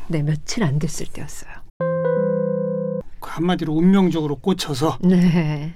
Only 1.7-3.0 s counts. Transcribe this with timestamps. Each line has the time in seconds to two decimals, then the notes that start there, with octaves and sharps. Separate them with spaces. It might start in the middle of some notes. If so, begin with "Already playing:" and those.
1.80 E3 C5
2.05 B4
2.17 G3